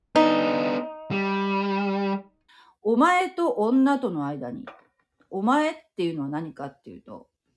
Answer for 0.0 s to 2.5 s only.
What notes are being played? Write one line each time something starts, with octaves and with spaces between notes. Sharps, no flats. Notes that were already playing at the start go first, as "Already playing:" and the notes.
B3 D4 D#4
G3